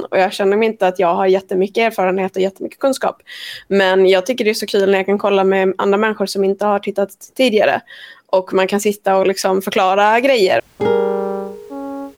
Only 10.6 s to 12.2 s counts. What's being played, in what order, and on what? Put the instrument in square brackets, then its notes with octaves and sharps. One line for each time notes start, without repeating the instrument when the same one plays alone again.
[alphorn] G3 [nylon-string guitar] G#4 A#4
[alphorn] C#4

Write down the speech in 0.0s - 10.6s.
Och jag känner mig inte att jag har jättemycket erfarenhet och jättemycket kunskap. Men jag tycker det är så kul när jag kan kolla med andra människor som inte har tittat tidigare. Och man kan sitta och liksom förklara grejer.